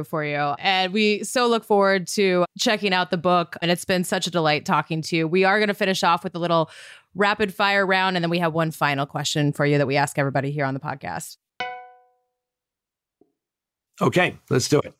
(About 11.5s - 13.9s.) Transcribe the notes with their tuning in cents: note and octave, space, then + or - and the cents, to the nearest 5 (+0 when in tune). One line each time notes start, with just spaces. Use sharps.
B4 +15 F#5 +0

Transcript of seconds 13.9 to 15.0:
Okay, let's do it.